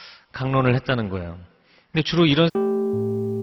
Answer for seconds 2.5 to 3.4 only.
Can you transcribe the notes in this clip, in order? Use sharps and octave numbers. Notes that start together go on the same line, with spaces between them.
A3 G4
A2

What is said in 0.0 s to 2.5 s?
강론을 했다는 거예요. 근데 주로 이런